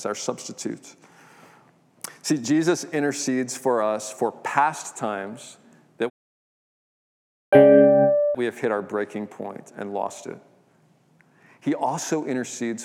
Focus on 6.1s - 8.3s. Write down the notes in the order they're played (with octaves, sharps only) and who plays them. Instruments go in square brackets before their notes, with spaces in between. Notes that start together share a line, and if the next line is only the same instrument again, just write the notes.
[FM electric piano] C#3 G#3 G5 [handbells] D5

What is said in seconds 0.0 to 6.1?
our substitute. See, Jesus intercedes for us for past times that